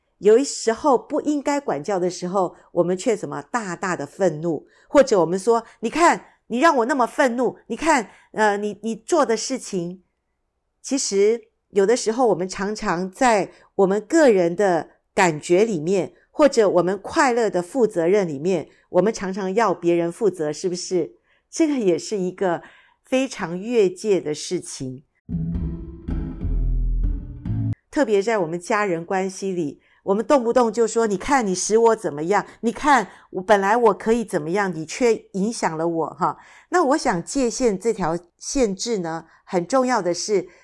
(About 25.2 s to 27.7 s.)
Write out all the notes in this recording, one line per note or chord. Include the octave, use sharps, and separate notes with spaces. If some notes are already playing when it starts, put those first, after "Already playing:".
E2 E3
E4 F4
C4 E4
E1
D4
A1